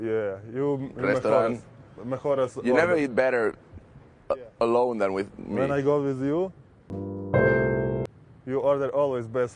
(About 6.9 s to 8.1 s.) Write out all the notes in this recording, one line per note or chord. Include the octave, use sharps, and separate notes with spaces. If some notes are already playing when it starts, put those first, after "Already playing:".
Already playing: G2 F3 A#3
C2 A#2 A3 C5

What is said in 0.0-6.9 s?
yeah you Restaurant. mejores. Mejores You never eat better a- alone than with me. When I go with you,